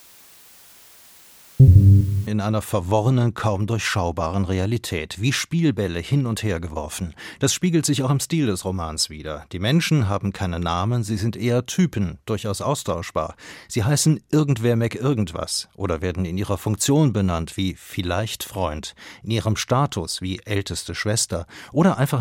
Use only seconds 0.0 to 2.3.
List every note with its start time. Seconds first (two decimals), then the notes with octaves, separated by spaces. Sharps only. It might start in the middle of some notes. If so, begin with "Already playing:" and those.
1.60 C3
1.67 F#2
1.75 G2